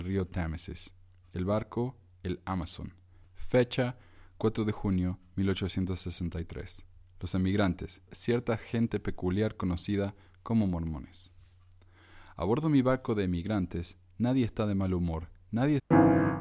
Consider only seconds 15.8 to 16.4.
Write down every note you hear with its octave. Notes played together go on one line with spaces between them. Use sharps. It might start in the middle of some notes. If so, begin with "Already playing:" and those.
G#1 F#2 C#3 E3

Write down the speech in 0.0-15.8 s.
río Támesis. El barco, el Amazon. Fecha, 4 de junio 1863. Los emigrantes, cierta gente peculiar conocida como mormones. A bordo mi barco de emigrantes, nadie está de mal humor, nadie